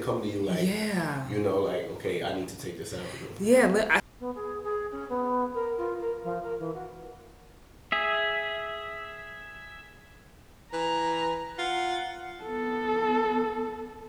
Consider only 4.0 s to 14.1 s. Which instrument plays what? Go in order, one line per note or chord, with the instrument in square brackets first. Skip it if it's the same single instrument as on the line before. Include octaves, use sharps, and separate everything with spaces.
[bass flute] B3
G#4
G#4
C#4
B3
A#4
F4
A#4
F3
A#4
E3
F#4
[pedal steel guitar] G#4 E5
[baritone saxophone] E3 [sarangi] A#5
[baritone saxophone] F4 [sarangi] F#5
[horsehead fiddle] B3 A4